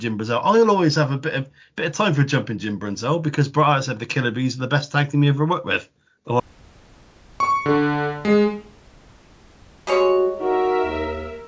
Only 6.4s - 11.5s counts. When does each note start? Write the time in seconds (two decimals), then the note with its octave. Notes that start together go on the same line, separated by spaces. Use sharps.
7.40 C#6
7.66 D3
8.25 G#3
9.87 G3 G#3 F#4 C#5
10.40 D#4 F#4 A#4 E5
10.84 D#2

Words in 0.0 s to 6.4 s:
Jim Brunzel. I'll always have a bit of bit of time for jumping Jim Brunzel because Bret said the Killer Bees are the best tag team he ever worked with. All